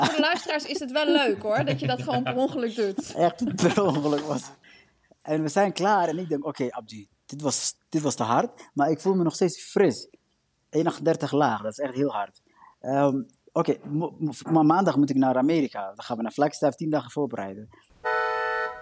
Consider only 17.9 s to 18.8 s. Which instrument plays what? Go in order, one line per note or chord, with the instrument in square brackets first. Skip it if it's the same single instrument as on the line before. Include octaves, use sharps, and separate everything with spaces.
[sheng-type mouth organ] A4 B4 D#5 F#5 A5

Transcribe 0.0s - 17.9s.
voor de luisteraars is het wel leuk hoor, dat je dat gewoon per ongeluk doet. Echt per ongeluk was. En we zijn klaar en ik denk, oké okay, Abdi, dit was, dit was te hard, maar ik voel me nog steeds fris. 31 laag, dat is echt heel hard. Um, Oké, okay, maar maandag moet ik naar Amerika. Dan gaan we naar Flagstaff, 10 dagen voorbereiden.